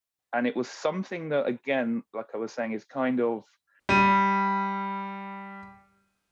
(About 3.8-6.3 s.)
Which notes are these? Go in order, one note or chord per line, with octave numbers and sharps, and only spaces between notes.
G3 D#7